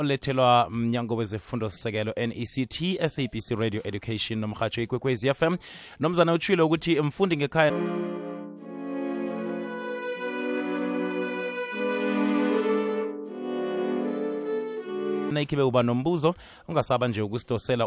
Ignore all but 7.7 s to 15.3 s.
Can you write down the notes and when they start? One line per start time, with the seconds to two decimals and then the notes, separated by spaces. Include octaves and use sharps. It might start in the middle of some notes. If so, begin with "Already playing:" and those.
Already playing: F3 G#3 D4
8.62 F3 A3 C#4
9.38 B4
10.17 F#3 B3 D4
10.94 B4
11.72 G#3 B3 D4
12.50 A4
13.27 F3 G#3 B3 D4 F#4
14.05 A4
14.44 A4
14.83 D3 G#3 D4 F#4